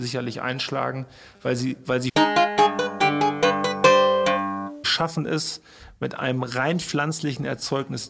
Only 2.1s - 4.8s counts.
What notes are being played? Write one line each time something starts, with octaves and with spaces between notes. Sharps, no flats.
G#3 D#4
F4
G2 G#4
B4
D3 G4
G#4
G2 B4
B4
G3 C5
G2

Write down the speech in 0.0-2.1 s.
sicherlich einschlagen, weil sie, weil sie